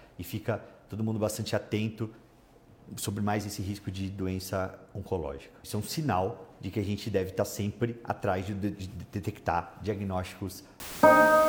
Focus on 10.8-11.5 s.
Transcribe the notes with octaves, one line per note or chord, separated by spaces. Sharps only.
D#4